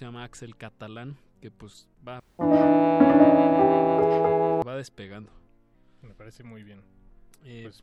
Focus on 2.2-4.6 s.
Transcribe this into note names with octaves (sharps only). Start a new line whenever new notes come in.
E3 D4
D#4
D4
C#4
D4
D#4
G4
G#4
G#4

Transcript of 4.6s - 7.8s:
va despegando. Me parece muy bien. Eh, pues,